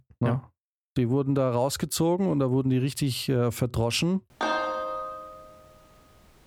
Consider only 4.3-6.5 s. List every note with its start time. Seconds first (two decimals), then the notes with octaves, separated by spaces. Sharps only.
4.41 D#4 C5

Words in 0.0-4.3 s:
Ne? Ja. Die wurden da rausgezogen und da wurden die richtig äh, verdroschen.